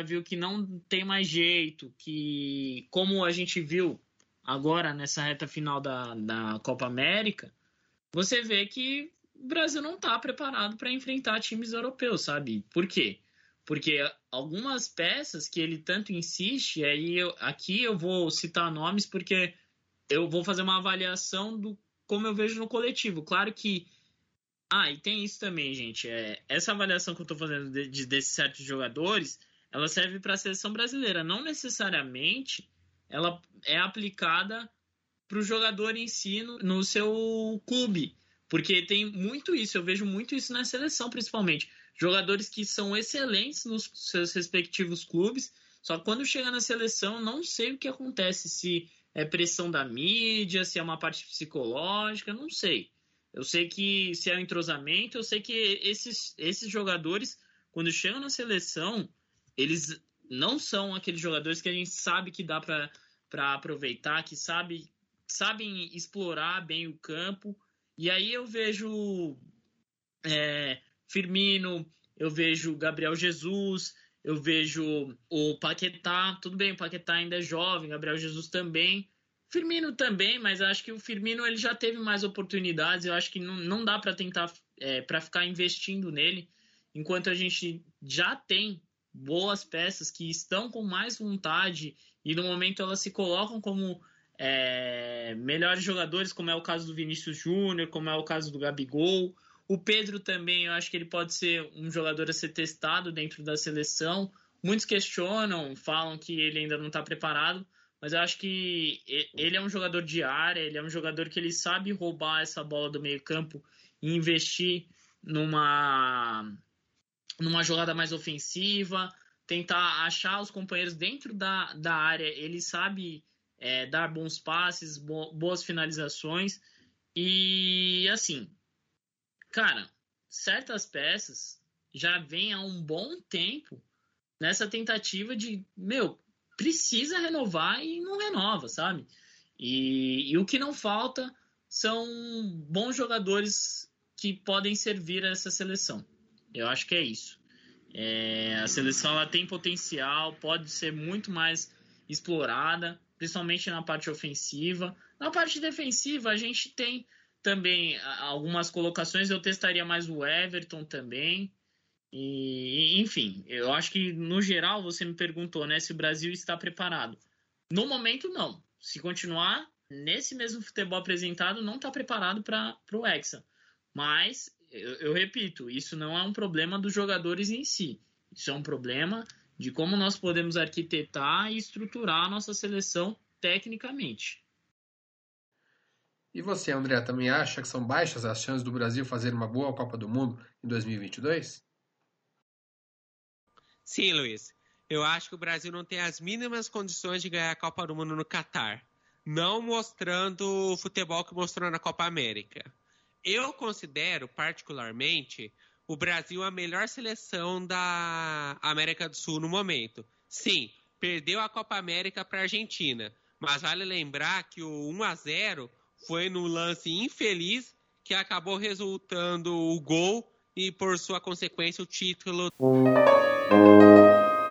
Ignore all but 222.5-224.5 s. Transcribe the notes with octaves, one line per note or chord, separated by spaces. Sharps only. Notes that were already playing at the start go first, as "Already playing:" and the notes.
C3
D#5
D5
C#5
G#2 C5
C5
D#5
D#5